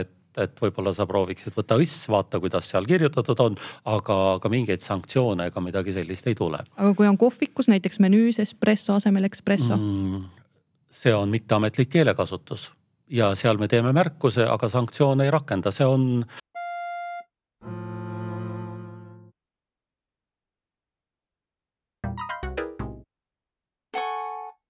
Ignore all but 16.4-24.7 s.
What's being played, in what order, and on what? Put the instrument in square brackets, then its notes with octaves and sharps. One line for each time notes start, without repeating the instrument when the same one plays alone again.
[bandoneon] F5
[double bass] A2 F3
[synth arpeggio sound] E2 A#2 G3
A#5 B5 D#6
D#5 F5 B5 C6 G6
C2 F#4
E4 G#4 A#4 B4 D5 G5
B1 A2 C3 G#3
[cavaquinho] A4 F#5 G#5 C#6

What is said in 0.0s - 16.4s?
et et võib-olla sa prooviksid võtta õss, vaata, kuidas seal kirjutatud on, aga, aga mingeid sanktsioone ega midagi sellist ei tule. aga kui on kohvikus näiteks menüüs espresso asemel espresso mm,? see on mitteametlik keelekasutus ja seal me teeme märkuse, aga sanktsioone ei rakenda, see on,